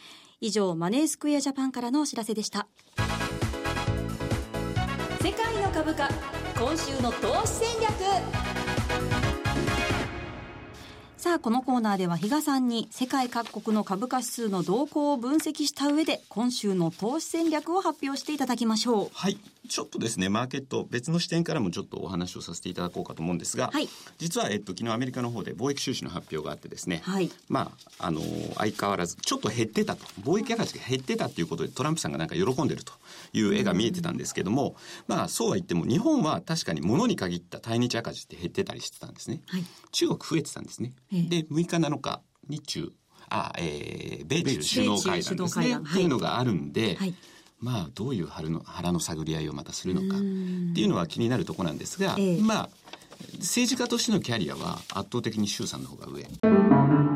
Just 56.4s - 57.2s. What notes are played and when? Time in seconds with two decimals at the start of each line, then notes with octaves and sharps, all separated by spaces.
56.43 A3
56.52 G3
56.71 C#3
56.91 D3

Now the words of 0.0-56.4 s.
以上、マネースクエアジャパンからのお知らせでした。世界の株価、今週の投資戦略。さあ、このコーナーでは比嘉さんに世界各国の株価指数の動向を分析した上で今週の投資戦略を発表していただきましょう。はい。ちょっとですね、マーケット、別の視点からもちょっとお話をさせていただこうかと思うんですが、はい。実は、えっと、昨日アメリカの方で貿易収支の発表があってですね、はい。まあ、あの、相変わらず、ちょっと減ってたと、貿易赤字が減ってたっていうことで、トランプさんがなんか喜んでるという絵が見えてたんですけども、まあ、そうは言っても、日本は確かに物に限った対日赤字って減ってたりしてたんですね。はい。中国増えてたんですね。ええ。で、6日7日、日中、あ、えー、米中首脳会談ですね。談。はい。っていうのがあるんで、はいまあ、どういう腹の腹の探り合いをまたするのかっていうのは気になるところなんですが、ええ。まあ、政治家としてのキャリアは圧倒的に衆さんの方が上。